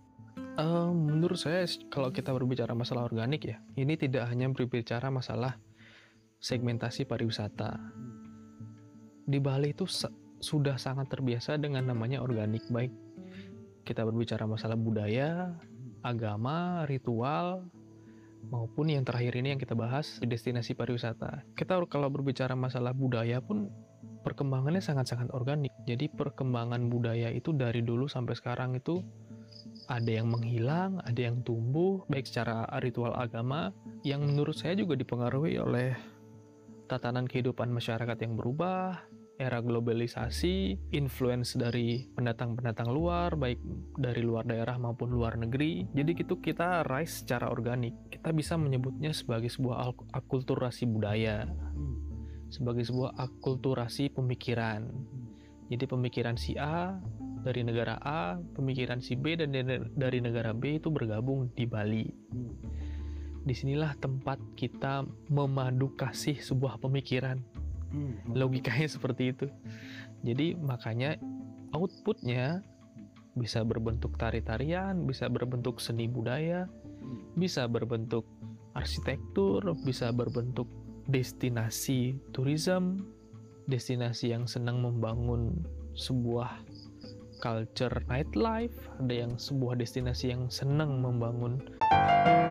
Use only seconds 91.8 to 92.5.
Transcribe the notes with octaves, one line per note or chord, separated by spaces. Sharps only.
A5
G1 G5
F5
E3 F5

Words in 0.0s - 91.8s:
Uh, menurut saya kalau kita berbicara masalah organik ya, ini tidak hanya berbicara masalah segmentasi pariwisata. Di Bali itu sudah sangat terbiasa dengan namanya organik baik kita berbicara masalah budaya, agama, ritual, maupun yang terakhir ini yang kita bahas destinasi pariwisata. Kita kalau berbicara masalah budaya pun perkembangannya sangat-sangat organik. Jadi perkembangan budaya itu dari dulu sampai sekarang itu ada yang menghilang, ada yang tumbuh, baik secara ritual agama yang menurut saya juga dipengaruhi oleh tatanan kehidupan masyarakat yang berubah, era globalisasi, influence dari pendatang-pendatang luar, baik dari luar daerah maupun luar negeri. Jadi gitu kita rise secara organik. Kita bisa menyebutnya sebagai sebuah akulturasi budaya. sebagai sebuah akulturasi pemikiran. Jadi pemikiran si A dari negara A, pemikiran si B dan dari negara B itu bergabung di Bali. Di sinilah tempat kita memadu kasih sebuah pemikiran. Logikanya seperti itu. Jadi makanya outputnya bisa berbentuk tari-tarian, bisa berbentuk seni budaya, bisa berbentuk arsitektur, bisa berbentuk destinasi tourism, destinasi yang senang membangun sebuah culture nightlife, ada yang sebuah destinasi yang senang membangun